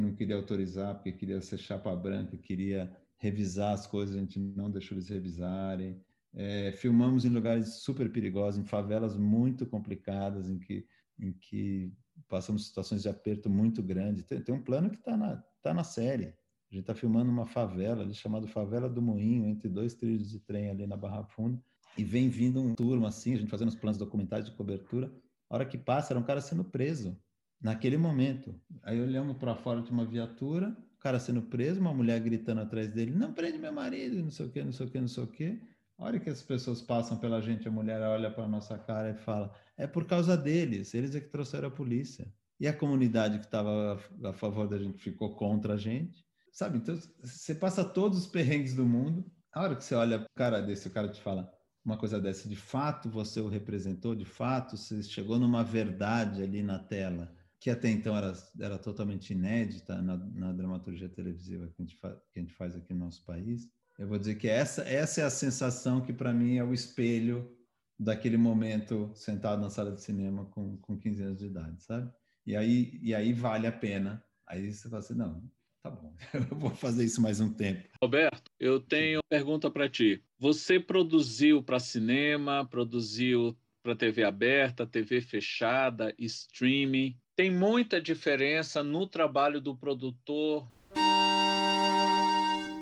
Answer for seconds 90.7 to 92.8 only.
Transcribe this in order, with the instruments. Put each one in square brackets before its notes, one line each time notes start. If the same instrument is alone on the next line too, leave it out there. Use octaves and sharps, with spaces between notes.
[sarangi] G3 [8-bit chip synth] D#4 [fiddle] A#5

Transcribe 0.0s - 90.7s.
não queria autorizar, porque queria ser chapa branca, queria revisar as coisas, a gente não deixou eles revisarem. É, filmamos em lugares super perigosos, em favelas muito complicadas, em que, em que passamos situações de aperto muito grande. Tem, tem um plano que está na, tá na série. A gente está filmando uma favela ali chamada Favela do Moinho, entre dois trilhos de trem ali na Barra Funda, e vem vindo um turma assim, a gente fazendo os planos documentais de cobertura. A hora que passa, era um cara sendo preso naquele momento. Aí olhamos para fora de uma viatura, o cara sendo preso, uma mulher gritando atrás dele: Não prende meu marido, não sei o quê, não sei o quê, não sei o quê. A hora que as pessoas passam pela gente, a mulher olha para nossa cara e fala: É por causa deles, eles é que trouxeram a polícia. E a comunidade que estava a favor da gente ficou contra a gente. Sabe? Então, você passa todos os perrengues do mundo. A hora que você olha o cara desse, o cara te fala: uma coisa dessa, de fato você o representou, de fato você chegou numa verdade ali na tela que até então era, era totalmente inédita na, na dramaturgia televisiva que a, gente que a gente faz aqui no nosso país. Eu vou dizer que essa, essa é a sensação que, para mim, é o espelho daquele momento sentado na sala de cinema com, com 15 anos de idade, sabe? E aí, e aí vale a pena. Aí você fala assim, não, tá bom, eu vou fazer isso mais um tempo. Roberto, eu tenho uma pergunta para ti. Você produziu para cinema, produziu para TV aberta, TV fechada, streaming tem muita diferença no trabalho do produtor